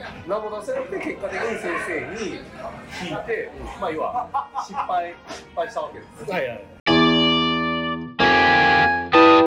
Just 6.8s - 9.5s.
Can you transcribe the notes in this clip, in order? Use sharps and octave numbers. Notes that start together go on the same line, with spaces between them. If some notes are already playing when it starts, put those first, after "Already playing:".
E2 D5 G#5
F2 A#3 G4 G#5
G3 E4 B4 G5 A5 D#6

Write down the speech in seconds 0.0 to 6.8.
何も出せなくて結果的に先生に聞いて。まあ要は失敗失敗したわけですはいはい